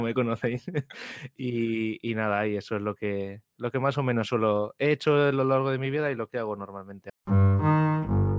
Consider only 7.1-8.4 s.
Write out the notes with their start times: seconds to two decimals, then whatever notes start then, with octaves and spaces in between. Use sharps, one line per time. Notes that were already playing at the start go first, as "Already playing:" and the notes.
7.27 G2
7.62 D#3
8.07 G1